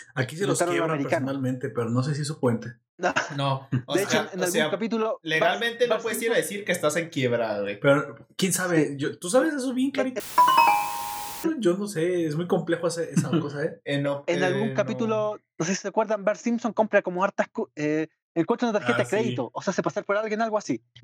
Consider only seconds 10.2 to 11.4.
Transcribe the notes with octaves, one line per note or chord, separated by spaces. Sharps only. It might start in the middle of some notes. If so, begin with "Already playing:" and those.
B5
C6
A#5
G#5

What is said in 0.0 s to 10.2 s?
Aquí se los americano. personalmente, pero no sé si eso cuente. No, o de sea, hecho, en o algún sea, capítulo... legalmente no puedes ir a decir que estás en quiebra, güey. Pero, ¿quién sabe? Yo, ¿Tú sabes eso bien, Clarito?